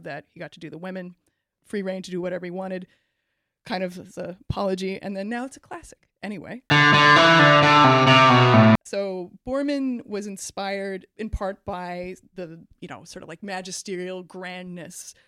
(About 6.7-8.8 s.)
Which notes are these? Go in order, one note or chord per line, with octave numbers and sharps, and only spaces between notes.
D3
D3
E3
D3
D3
C3
C3
B2
A2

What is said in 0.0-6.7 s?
that. He got to do the Women free reign to do whatever he wanted, kind of an apology. And then now it's a classic anyway.